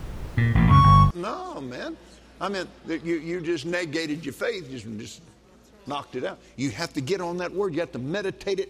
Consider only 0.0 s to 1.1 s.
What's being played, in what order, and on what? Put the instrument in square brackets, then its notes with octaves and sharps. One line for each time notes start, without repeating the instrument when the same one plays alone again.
[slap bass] A#2
A1 A#2
[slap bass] C#2 F#2 [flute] C#6
[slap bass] G1